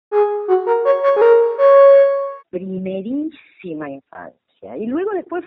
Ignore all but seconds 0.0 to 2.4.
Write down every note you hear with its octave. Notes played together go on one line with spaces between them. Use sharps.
G#4
F#4
A#4
C#5
C#5
G#4
A#4
C#5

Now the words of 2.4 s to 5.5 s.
primerísima infancia. Y luego después